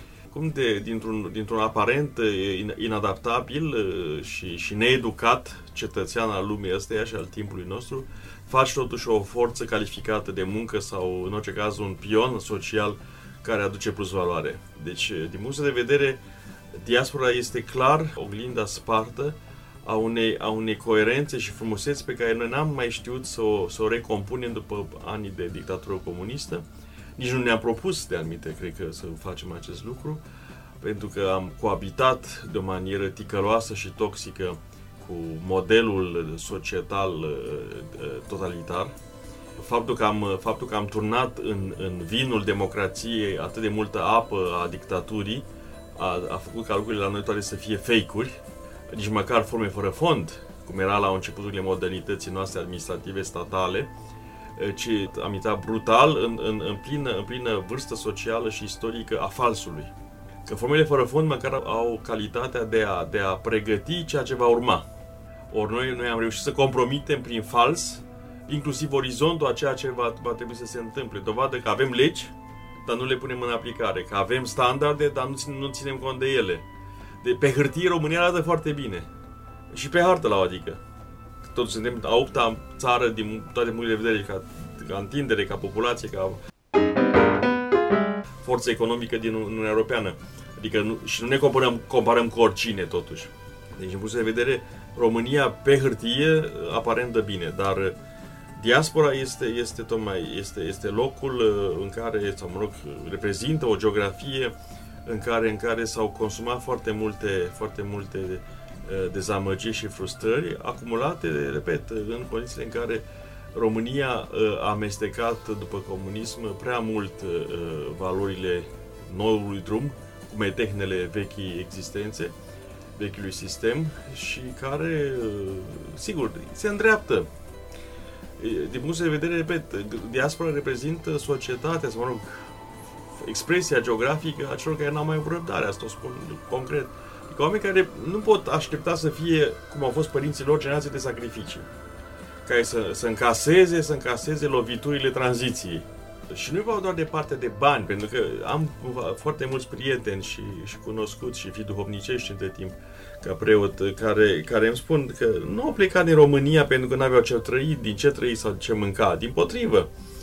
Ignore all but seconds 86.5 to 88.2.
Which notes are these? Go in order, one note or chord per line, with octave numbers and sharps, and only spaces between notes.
F#2 D#4 G#4 G#5
G3 B3 C4 D#4
A#1 G2 B3 F4 G#4 A#4
B3
F4 G#4
G3 G#3 E5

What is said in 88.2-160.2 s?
forță economică din Uniunea Europeană. Adică nu, și nu ne comparăm, comparăm cu oricine totuși. Deci, în punct de vedere, România pe hârtie aparent dă bine, dar Diaspora este, este tocmai este, este locul uh, în care, sau mă rog, reprezintă o geografie în care, în care s-au consumat foarte multe, foarte multe uh, dezamăgiri și frustrări acumulate, repet, în condițiile în care România uh, a amestecat după comunism prea mult valorile noului drum, cu metehnele vechii existențe, vechiului sistem și care, sigur, se îndreaptă din punct de vedere, repet, diaspora reprezintă societatea, să mă rog, expresia geografică a celor care n-au mai răbdare, asta o spun concret. Adică oameni care nu pot aștepta să fie, cum au fost părinții lor, generații de sacrificii. Care să, să încaseze, să încaseze loviturile tranziției. Și nu e doar de partea de bani, pentru că am foarte mulți prieteni și, și cunoscuți și fi duhovnicești între timp ca preot, care, care îmi spun că nu au plecat din România pentru că nu aveau ce trăi, din ce trăi sau ce mânca, din potrivă.